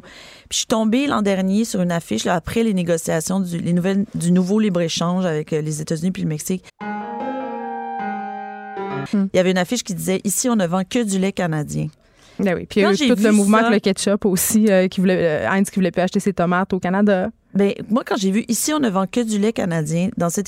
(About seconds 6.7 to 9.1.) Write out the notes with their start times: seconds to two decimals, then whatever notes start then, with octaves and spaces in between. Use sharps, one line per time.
6.81 G#3 G#5
7.01 A#3
7.20 C4
7.40 A#3
7.60 G5
7.99 G#3
8.77 G3
8.90 C#3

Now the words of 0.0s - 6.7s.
Puis je suis tombée l'an dernier sur une affiche, là, après les négociations du, les nouvelles, du nouveau libre-échange avec euh, les États-Unis puis le Mexique.